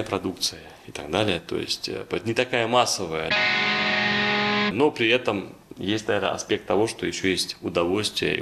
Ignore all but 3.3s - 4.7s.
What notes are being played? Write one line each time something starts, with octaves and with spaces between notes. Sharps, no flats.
G#3 F#4